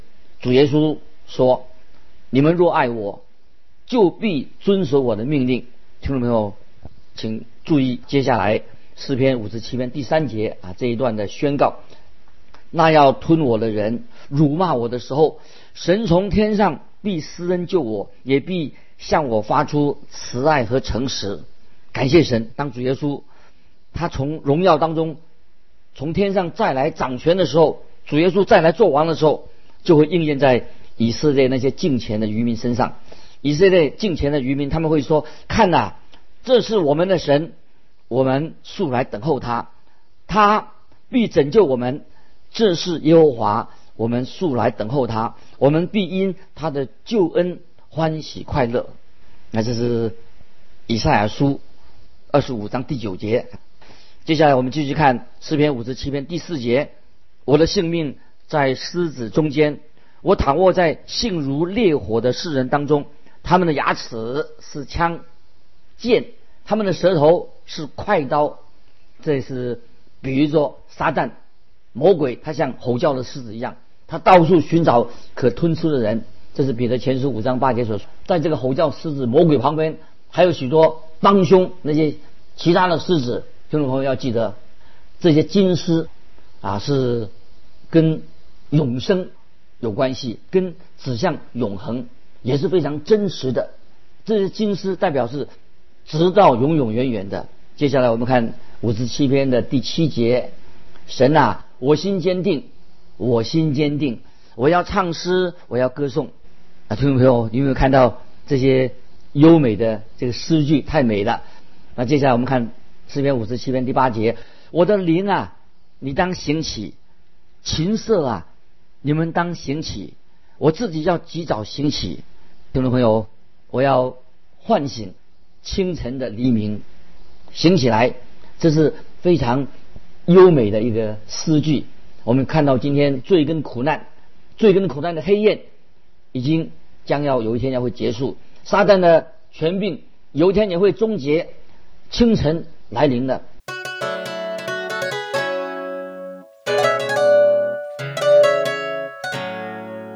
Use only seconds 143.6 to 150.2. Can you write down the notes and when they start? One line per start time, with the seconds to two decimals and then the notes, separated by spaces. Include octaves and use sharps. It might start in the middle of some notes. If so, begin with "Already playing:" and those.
143.68 F#4
143.85 F#4
144.01 F#3 A3 D4 E4
144.26 E4
144.58 E4
144.68 F#4
144.90 F#4 A4
145.02 C#5
145.11 G#4 B4
145.34 F#3 C#4 E4 A4 C#5
146.66 B2 G#3 C#4 B4 D5
146.78 F#5
146.83 C#5 E5
147.00 C#5 E5
147.09 G#5
147.16 D5 F#5
147.99 C#3 E3
148.17 E5
148.21 D5 F#5
148.43 C#5 E5
148.65 C#5 E5
149.24 F#5
149.32 A2 F#3 C#4